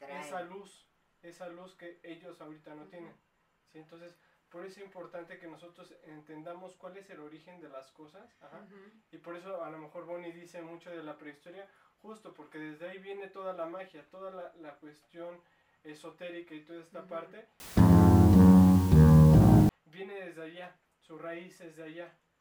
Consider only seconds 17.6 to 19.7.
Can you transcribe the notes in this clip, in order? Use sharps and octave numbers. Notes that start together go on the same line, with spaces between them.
F2 G#2
F#2
D#2
A#1 G#2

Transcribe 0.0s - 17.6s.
esa luz, esa luz que ellos ahorita no tienen. ¿Sí? Entonces, por eso es importante que nosotros entendamos cuál es el origen de las cosas. ajá. Y por eso a lo mejor Bonnie dice mucho de la prehistoria, justo porque desde ahí viene toda la magia, toda la, la cuestión esotérica y toda esta parte,